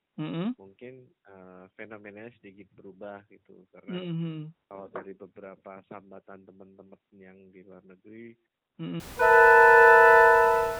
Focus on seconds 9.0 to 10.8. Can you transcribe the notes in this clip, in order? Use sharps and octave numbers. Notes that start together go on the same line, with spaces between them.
A#4 B4 E5 A5